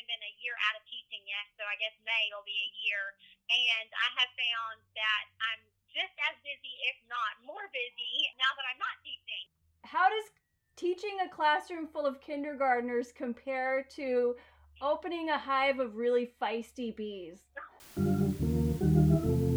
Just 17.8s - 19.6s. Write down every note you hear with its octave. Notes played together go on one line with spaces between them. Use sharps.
F#2 D3 G3 F4
D#2 C#3 F3 A#3
D#2 D#3 G3 F#4
F4
E4
E2 C3 F3 A3